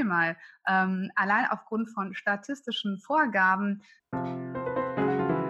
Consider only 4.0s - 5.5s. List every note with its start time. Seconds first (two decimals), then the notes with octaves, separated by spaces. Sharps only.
4.13 C3 F3
4.55 C4 C5
4.66 B4
4.76 C4 C5
4.97 C#3 F#3 G#3 G#4
5.08 F#3 F#4
5.19 F3 F4
5.29 E3 E4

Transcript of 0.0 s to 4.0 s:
mal, ähm, allein aufgrund von statistischen Vorgaben,